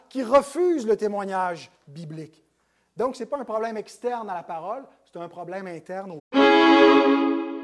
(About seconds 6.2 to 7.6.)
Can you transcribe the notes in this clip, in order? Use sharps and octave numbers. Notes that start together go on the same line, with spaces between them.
C#4 E4 G#4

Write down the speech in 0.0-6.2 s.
qui refuse le témoignage biblique. Donc, ce n'est pas un problème externe à la parole, c'est un problème interne au